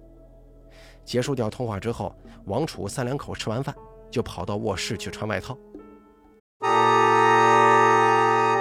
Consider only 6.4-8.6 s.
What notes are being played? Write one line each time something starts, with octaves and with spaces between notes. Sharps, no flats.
A#2 G4 A4 A#5 D#6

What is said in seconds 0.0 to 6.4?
结束掉通话之后，王楚三两口吃完饭，就跑到卧室去穿外套。